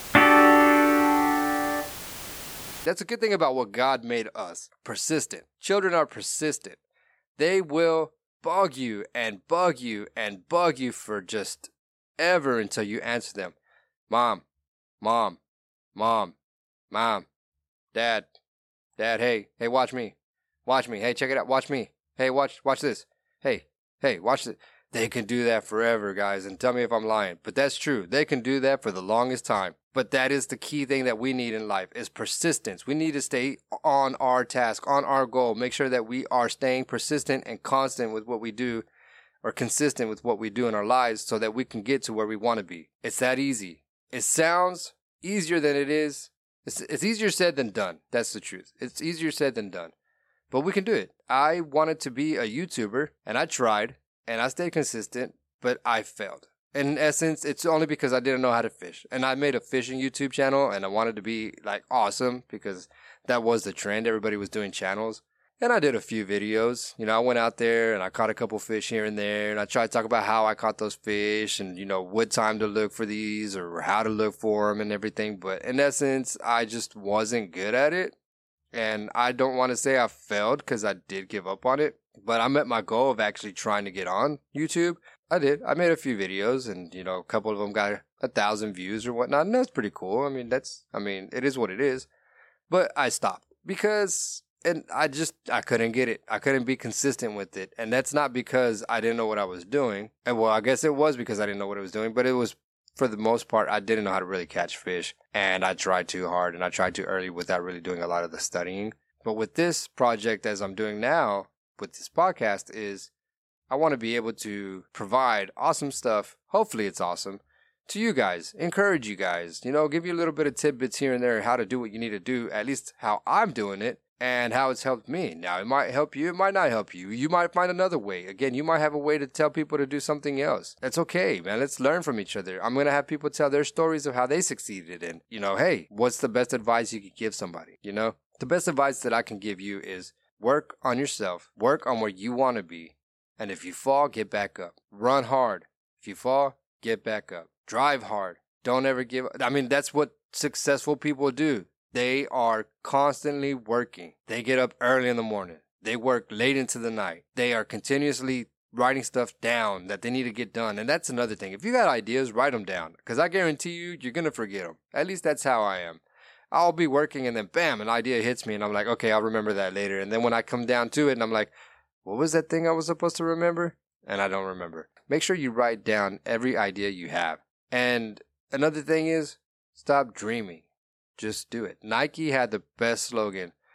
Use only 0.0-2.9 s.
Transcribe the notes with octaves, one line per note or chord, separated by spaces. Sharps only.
D4 F#4 G4 A4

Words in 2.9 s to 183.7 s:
That's a good thing about what God made us. Persistent. Children are persistent. They will bug you and bug you and bug you for just ever until you answer them. Mom, mom, mom, mom, dad, dad, hey, hey, watch me. Watch me. Hey, check it out. Watch me. Hey, watch, watch this. Hey, hey, watch this. They can do that forever, guys, and tell me if I'm lying. But that's true. They can do that for the longest time. But that is the key thing that we need in life is persistence. We need to stay on our task, on our goal. Make sure that we are staying persistent and constant with what we do or consistent with what we do in our lives so that we can get to where we want to be. It's that easy. It sounds easier than it is. It's, it's easier said than done. That's the truth. It's easier said than done. But we can do it. I wanted to be a YouTuber and I tried and I stayed consistent, but I failed. In essence, it's only because I didn't know how to fish. And I made a fishing YouTube channel and I wanted to be like awesome because that was the trend. Everybody was doing channels. And I did a few videos. You know, I went out there and I caught a couple fish here and there and I tried to talk about how I caught those fish and, you know, what time to look for these or how to look for them and everything. But in essence, I just wasn't good at it. And I don't want to say I failed because I did give up on it, but I met my goal of actually trying to get on YouTube. I did. I made a few videos and, you know, a couple of them got a thousand views or whatnot. And that's pretty cool. I mean, that's, I mean, it is what it is. But I stopped because, and I just, I couldn't get it. I couldn't be consistent with it. And that's not because I didn't know what I was doing. And well, I guess it was because I didn't know what I was doing, but it was for the most part, I didn't know how to really catch fish and I tried too hard and I tried too early without really doing a lot of the studying. But with this project, as I'm doing now with this podcast is I want to be able to provide awesome stuff. Hopefully it's awesome to you guys, encourage you guys, you know, give you a little bit of tidbits here and there, how to do what you need to do, at least how I'm doing it and how it's helped me. Now, it might help you, it might not help you. You might find another way. Again, you might have a way to tell people to do something else. That's okay, man. Let's learn from each other. I'm going to have people tell their stories of how they succeeded and, you know, hey, what's the best advice you could give somebody? You know, the best advice that I can give you is work on yourself, work on where you want to be. And if you fall, get back up. Run hard. If you fall, get back up. Drive hard. Don't ever give up. I mean, that's what successful people do. They are constantly working. They get up early in the morning. They work late into the night. They are continuously writing stuff down that they need to get done. And that's another thing. If you got ideas, write them down. Cause I guarantee you, you're going to forget them. At least that's how I am. I'll be working and then bam, an idea hits me and I'm like, okay, I'll remember that later. And then when I come down to it and I'm like, what was that thing I was supposed to remember? And I don't remember. Make sure you write down every idea you have. And another thing is stop dreaming. Just do it. Nike had the best slogan